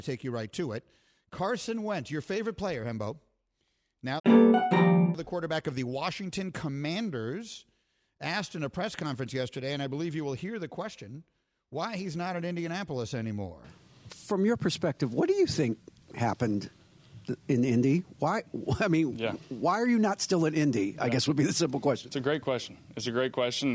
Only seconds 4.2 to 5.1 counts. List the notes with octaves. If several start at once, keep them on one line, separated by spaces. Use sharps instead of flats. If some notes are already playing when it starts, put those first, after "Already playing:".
G3 A#3 B3 A4
F#5
D#2 F3 G3 G4 A#5